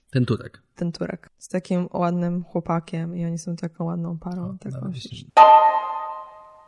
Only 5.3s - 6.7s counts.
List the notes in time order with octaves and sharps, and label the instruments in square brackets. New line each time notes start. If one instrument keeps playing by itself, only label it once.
[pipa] D#5 A5 C6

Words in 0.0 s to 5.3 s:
Ten Turek. ten Turek. Z takim ładnym chłopakiem i oni są taką ładną parą. O, taką śliczną.